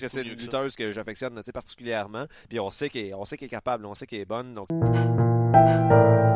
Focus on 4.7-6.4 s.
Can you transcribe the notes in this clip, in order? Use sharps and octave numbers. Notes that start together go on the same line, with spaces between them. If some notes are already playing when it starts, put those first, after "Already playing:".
Already playing: E3
A#2
A#2
E3 E5 G5
A2 A#4 D5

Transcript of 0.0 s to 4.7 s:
que c'est une mieux que lutteuse que j'affectionne particulièrement. Puis on sait qu'elle, on sait qu'elle est capable, on sait qu'elle est bonne, donc